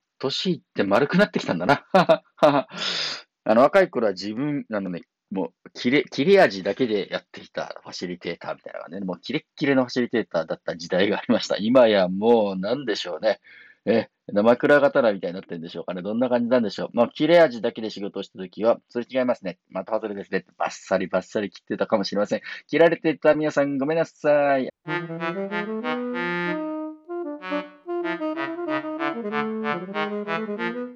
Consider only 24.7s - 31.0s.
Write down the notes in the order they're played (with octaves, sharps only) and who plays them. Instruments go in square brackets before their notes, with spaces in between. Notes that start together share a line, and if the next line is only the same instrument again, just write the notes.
[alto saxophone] D#3 [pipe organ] F3
[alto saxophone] E3
E3
[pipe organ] E3 [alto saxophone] F3
[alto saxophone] G3
[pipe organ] F3 [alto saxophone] G#3
[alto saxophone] A3
[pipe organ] D#3 [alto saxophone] B3
[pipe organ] F3
[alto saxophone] D#4
F4
D4
[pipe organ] F#3
[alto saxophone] D4
F4
[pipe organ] F3 [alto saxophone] E4
[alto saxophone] D#4
[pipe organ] C#3 [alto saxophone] E4
[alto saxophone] E4
F4
[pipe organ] C#3 [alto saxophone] D#4
[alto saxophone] D#4
[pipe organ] D3 [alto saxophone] E4
[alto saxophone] A#3
G#3
[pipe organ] D3 [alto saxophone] A3
[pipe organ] D3
[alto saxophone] F3
F#3
G3
[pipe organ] D#3 [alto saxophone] G#3
[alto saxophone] G#3
[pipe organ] E3 [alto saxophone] G#3
[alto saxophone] A3
G#3
[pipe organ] F3 [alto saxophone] A#3
[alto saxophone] B3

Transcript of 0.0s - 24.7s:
年いって丸くなってきたんだな。あの、若い頃は自分、あのね、もう、切れ、切れ味だけでやっていたファシリテーターみたいなのがね、もうキレッキレのファシリテーターだった時代がありました。今やもう、なんでしょうね。え、生倉刀みたいになってるんでしょうかね。どんな感じなんでしょう。まあ、切れ味だけで仕事をしたときは、それ違いますね。また外れですね。バッサリバッサリ切ってたかもしれません。切られてた皆さんごめんなさい。